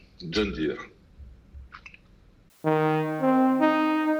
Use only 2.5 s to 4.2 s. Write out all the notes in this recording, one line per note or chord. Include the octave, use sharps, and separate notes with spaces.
D#3
C4
D#4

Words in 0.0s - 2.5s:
Джандир.